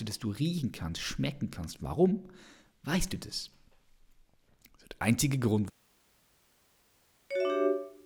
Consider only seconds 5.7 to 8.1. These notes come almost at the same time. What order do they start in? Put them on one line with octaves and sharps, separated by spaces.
C#5 F#4 E5 D4 G4